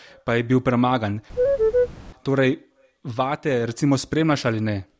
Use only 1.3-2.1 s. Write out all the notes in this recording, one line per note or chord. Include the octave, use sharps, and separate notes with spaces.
B4
C#5
A4
B4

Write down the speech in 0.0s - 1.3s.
pa je bil premagan.